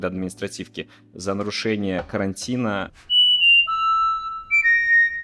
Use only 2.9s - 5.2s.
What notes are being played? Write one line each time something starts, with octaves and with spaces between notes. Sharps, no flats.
F#7
F7
E6
D7
A#6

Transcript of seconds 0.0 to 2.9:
до административки. За нарушение карантина